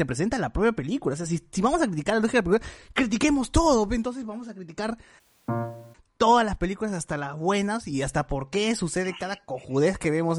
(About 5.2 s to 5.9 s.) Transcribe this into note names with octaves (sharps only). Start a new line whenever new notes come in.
A#2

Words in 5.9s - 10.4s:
todas las películas, hasta las buenas y hasta por qué sucede cada cojudez que vemos